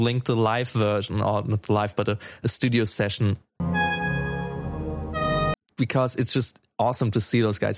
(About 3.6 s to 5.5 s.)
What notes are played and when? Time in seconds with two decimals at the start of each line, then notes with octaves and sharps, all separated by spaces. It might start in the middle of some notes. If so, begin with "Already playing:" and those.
Already playing: F2 C#3 F3 B3
3.74 G#5
4.02 C#2 C#3 F3
4.59 F1 D#2 D#3
5.14 F#1 F2 D#3 G#3 B3 D#5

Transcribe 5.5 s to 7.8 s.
because it's just awesome to see those guys.